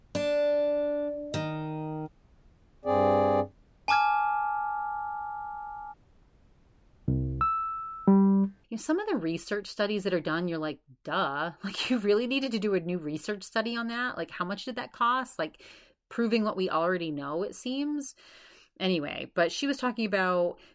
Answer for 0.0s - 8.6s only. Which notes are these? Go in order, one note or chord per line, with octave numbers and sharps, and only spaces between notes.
D4
D#3
G2 C4 G#4 D5
G#5 A5 D6 F6 G#6
C2
E6
G3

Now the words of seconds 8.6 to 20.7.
you know, some of the research studies that are done, you're like, duh, like you really needed to do a new research study on that. Like, how much did that cost? Like, proving what we already know, it seems. Anyway, but she was talking about